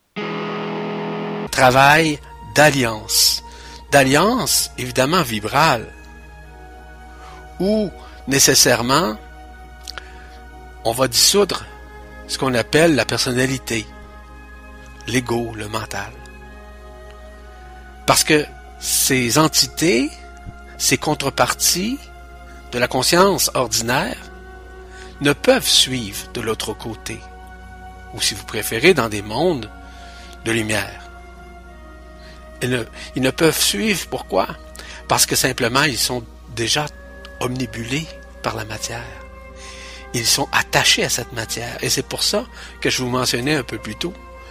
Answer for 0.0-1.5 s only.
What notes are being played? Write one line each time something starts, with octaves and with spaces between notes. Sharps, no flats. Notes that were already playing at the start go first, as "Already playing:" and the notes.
E3 G#3